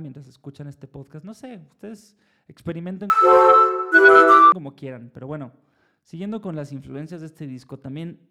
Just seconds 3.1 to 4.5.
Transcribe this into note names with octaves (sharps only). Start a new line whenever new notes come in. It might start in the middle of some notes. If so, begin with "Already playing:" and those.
Already playing: E6
F#4 A4 C5
E4 G4 B4 F#6
E6
D6